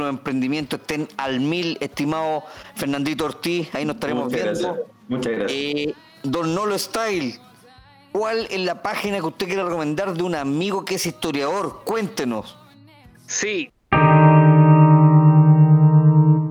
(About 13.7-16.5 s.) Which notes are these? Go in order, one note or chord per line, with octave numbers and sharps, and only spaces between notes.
D3 D#3 D#4 G4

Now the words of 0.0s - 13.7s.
los emprendimientos estén al mil, estimado Fernandito Ortiz. Ahí nos estaremos viendo. Muchas gracias. Eh, Don Nolo Style, ¿cuál es la página que usted quiere recomendar de un amigo que es historiador? Cuéntenos. Sí,